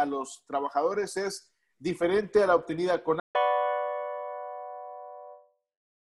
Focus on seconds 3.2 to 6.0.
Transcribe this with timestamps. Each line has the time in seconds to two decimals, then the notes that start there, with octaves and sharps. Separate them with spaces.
3.35 B4 D5 F#5 B5 C#6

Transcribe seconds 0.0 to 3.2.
los trabajadores es diferente a la obtenida con